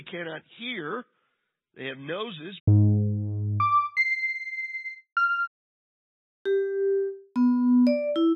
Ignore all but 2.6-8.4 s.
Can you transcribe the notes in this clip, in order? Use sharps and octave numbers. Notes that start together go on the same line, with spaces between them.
G#2
D6
C7
F6
G4
B3
D5
E4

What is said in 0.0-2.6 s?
cannot hear. They have noses,